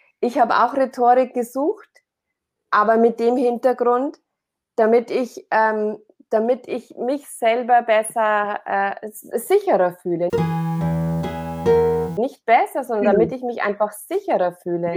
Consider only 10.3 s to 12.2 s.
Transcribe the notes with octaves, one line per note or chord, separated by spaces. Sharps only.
A#4
E3 G#4
E2
E3 G#4
E2 A#4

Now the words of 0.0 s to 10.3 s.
ich habe auch Rhetorik gesucht, aber mit dem Hintergrund, damit ich ähm, damit ich mich selber besser, äh, sicherer fühle.